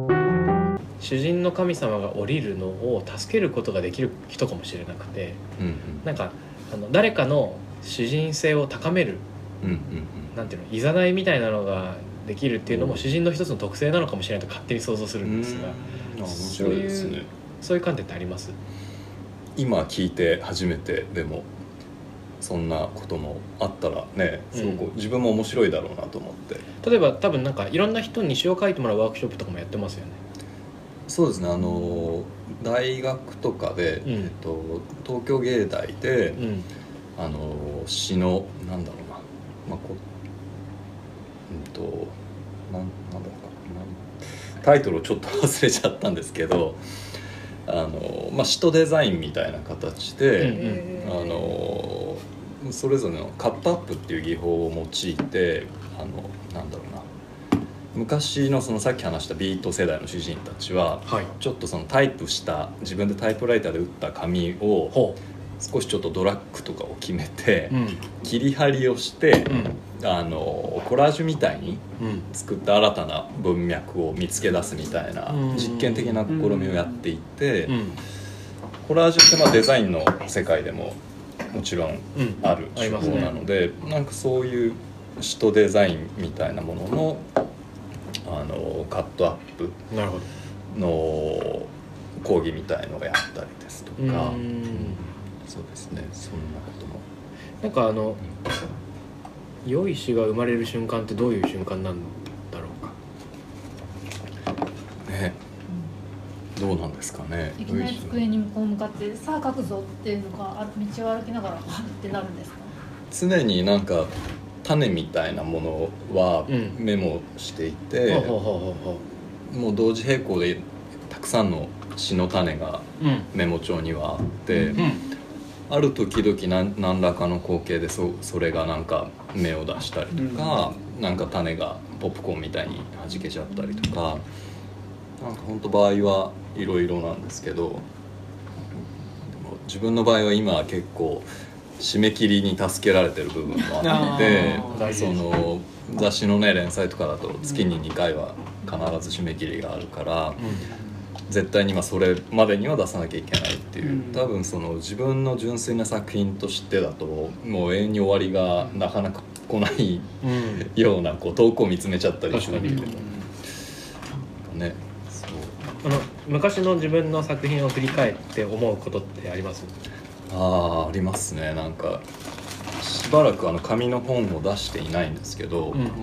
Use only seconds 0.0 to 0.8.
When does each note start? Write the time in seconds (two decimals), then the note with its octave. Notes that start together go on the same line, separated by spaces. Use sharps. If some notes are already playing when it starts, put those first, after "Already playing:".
Already playing: C3
0.08 D#3 F#4
0.28 F2
0.48 G3 G4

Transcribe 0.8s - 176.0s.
主人の神様が降りるのを助けることができる人かもしれなくてうんうん。なんかあの誰かの主人性を高めるうんうんなんていうのいざないみたいなのができるっていうのもう。ん詩人の一つの特性なのかもしれないと勝手に想像するうんんですが。うん。面白いですね。そういう観点ってあります？今聞いて初めてでもそんなこともあったらねすごく自分も面白いだろうなと思って、例えば多分なんかいろんな人に詩を書いてもらうワークショップとかもやってますよね。そうですね。あの大学とかで、うん。えっと、東京芸大で、うん。あの詩のなんだろうな、まあこうんとなんなんだろうかなんタイトルをちょっと忘れちゃったんですけどあの、まあ、詩とデザインみたいな形で、あのそれぞれのカットアップっていう技法を用いてあのなんだろうな。昔のそのさっき話したビート世代の詩人たちははい。ちょっとそのタイプした自分でタイプライターで打った紙をほ少しちょっとドラッグとかを決めて、ううん。切り張りをしてう、ん。あのコラージュみたいにうん。作った新たな文脈を見つけ出すみたいなうん。実験的な試みをやっていて、うん。コラージュってまあデザインの世界でももちろんうん。ある手法ありますね。なので、なんかそういう詩とデザインみたいなもののあのカットアップの講義みたいのをやったりですとか、うんそうですねそんなことも。なんかあの良い詩が生まれる瞬間ってどういう瞬間なんだろうか？ね。どうなんですかねいきなり机にこう向かってさあ書くぞっていうのがあ道を歩きながら ってなるんですか？常になんか種みたいなものはうん。メモしていて、ほうほうほうほうほもう同時並行でたくさんの詩の種がううん。メモ帳にはあって、うんある時々何何らかの光景でそそれがなんか芽を出したりとか、なんか種がポップコーンみたいに弾けちゃったりとかなんか本当場合はいろいろなんですけどでも自分の場合は今は結構締め切りに助けられてる部分もあってその 雑誌のね連載とかだと月に2回は 必ず締め切りがあるから。絶対にまあそれまでには出さなきゃいけないっていう、うん。多分その自分の純粋な作品としてだともう永遠に終わりがなかなか来ないうん。ようなこう遠くを見つめちゃったりするんだけど確ねそう。あの昔の自分の作品を振り返って思うことってあります？ああありますね。なんかしばらくあの紙の本を出していないんですけど、うん。